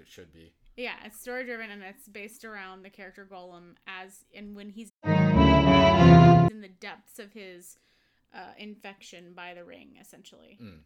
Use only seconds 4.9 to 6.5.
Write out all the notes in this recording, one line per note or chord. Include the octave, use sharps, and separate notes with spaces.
G#2 D#3 F#3 D#4
D2 C#3 F#3 E4
F#2 C#3 F#3 E4
E2 C3 E3 F4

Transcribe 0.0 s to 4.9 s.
It should be. yeah, it's story driven and it's based around the character Gollum as and when he's